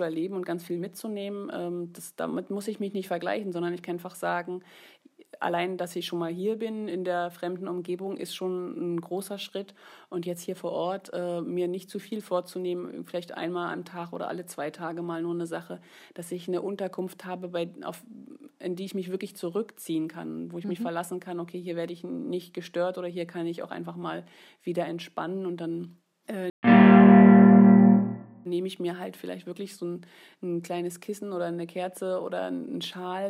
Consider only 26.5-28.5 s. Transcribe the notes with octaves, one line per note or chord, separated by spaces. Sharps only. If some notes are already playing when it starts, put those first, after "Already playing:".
A#2 G3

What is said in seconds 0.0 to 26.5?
erleben und ganz viel mitzunehmen. Ähm, das, damit muss ich mich nicht vergleichen, sondern ich kann einfach sagen, allein, dass ich schon mal hier bin in der fremden Umgebung, ist schon ein großer Schritt. Und jetzt hier vor Ort äh, mir nicht zu viel vorzunehmen, vielleicht einmal am Tag oder alle zwei Tage mal nur eine Sache, dass ich eine Unterkunft habe, bei, auf, in die ich mich wirklich zurückziehen kann, wo ich mhm. mich verlassen kann, okay, hier werde ich nicht gestört oder hier kann ich auch einfach mal wieder entspannen und dann äh,